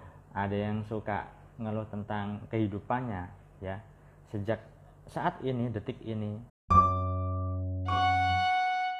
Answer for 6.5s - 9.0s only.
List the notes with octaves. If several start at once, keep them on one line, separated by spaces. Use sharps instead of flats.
F#2 D6
F#5 C#6